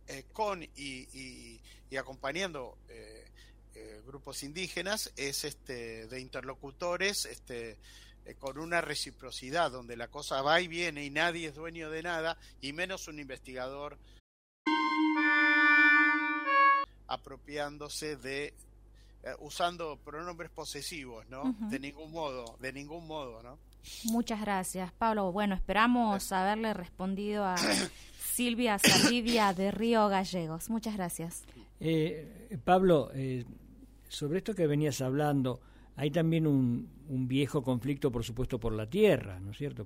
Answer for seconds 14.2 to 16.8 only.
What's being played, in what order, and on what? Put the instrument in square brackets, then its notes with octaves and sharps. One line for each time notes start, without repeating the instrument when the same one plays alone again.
[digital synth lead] D#4 [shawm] C6
[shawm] D4 [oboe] D6
[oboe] C#5